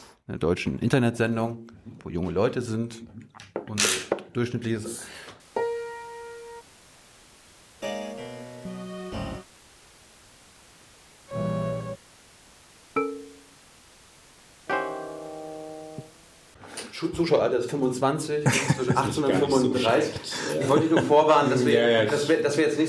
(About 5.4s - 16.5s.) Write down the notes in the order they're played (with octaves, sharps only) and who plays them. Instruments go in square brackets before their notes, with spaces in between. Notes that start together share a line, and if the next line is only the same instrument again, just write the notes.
[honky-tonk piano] A#4
[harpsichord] G#3 D#4 D5 [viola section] A#3 [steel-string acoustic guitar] C#5 F5
[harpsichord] B2
[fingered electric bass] F#3 [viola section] F#4 D#5
[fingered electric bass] G#1 D2 [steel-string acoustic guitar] A2 C#3 C4 [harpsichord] F#3 G3
[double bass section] A#1 E3 G3 [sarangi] C#5
[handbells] C#4 A4 A#4 E6 D7
[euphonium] D#3 [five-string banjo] E3 C#4 F#5 [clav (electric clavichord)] G4 C5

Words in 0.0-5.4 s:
in einer deutschen Internetsendung, wo junge Leute sind und durchschnittliches